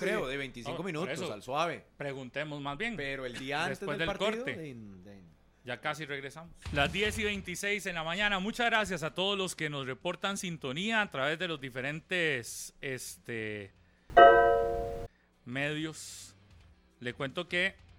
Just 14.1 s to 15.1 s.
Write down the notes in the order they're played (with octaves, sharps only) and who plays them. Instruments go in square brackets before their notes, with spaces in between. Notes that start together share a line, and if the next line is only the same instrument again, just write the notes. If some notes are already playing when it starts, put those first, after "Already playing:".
[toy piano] F4 A#4 C#5 F5